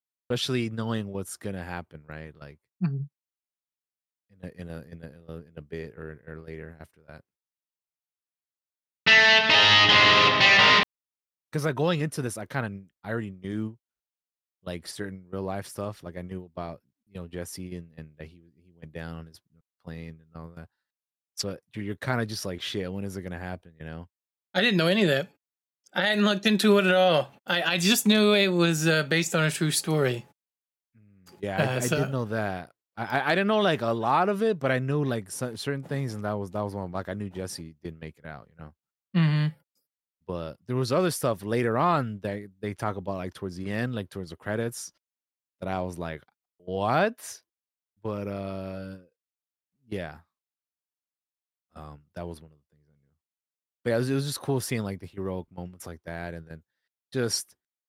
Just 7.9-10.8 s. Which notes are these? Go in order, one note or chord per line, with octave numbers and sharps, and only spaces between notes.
A3
D#4 G#4
C3 G#3
G3
G#3 A#4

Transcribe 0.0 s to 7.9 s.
Especially knowing what's gonna happen right? Like Mhm. in a in a in a in a, in a bit or or later after that